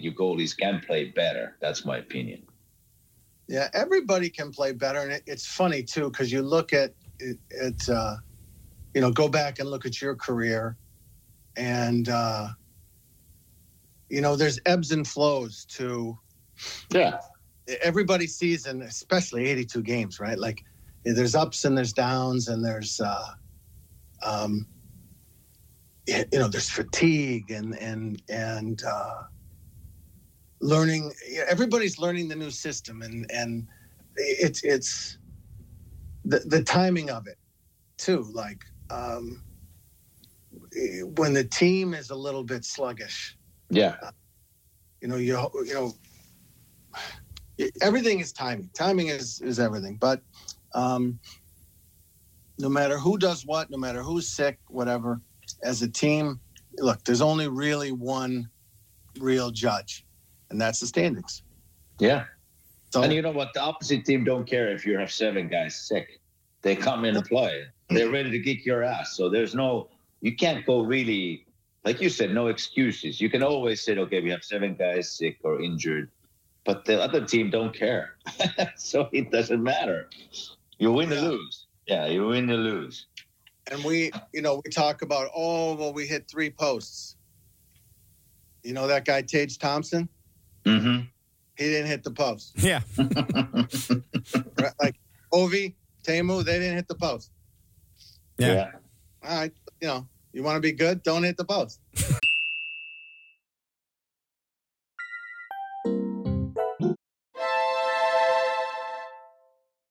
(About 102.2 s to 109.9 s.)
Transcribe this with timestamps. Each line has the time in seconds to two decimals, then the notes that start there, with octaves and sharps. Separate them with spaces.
102.23 E7 F7
104.99 F6 A#6 B6
105.51 G5
105.85 G3 A#3 C4 E4 A#4
106.25 E2 G2 C3 G3 C4
106.56 A4 B4 E5 F#5 B5
106.80 D#3 F3 G#3 A#3 F4 F#4
107.37 C5 E5 A5